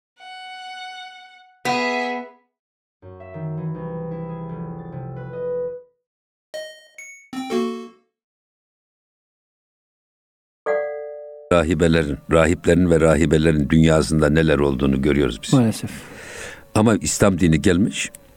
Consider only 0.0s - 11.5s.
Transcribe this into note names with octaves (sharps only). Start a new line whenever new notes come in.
F#5
B3 G#4 E5
F#2
E5
D#3
E3
C2
E4
G#4
F1
A6
C3
B4
D#5
D#5
C#7
C4 G5
A#3 F#4 A4
A4 D5 F5 F#5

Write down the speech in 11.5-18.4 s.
rahibelerin, rahiplerin ve rahibelerin dünyasında neler olduğunu görüyoruz biz. Maalesef. Ama İslam dini gelmiş.